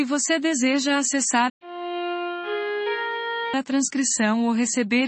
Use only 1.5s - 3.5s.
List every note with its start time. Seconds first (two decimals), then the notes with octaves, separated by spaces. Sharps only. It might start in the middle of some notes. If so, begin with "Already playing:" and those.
1.65 F4
2.45 G#4
2.86 A#4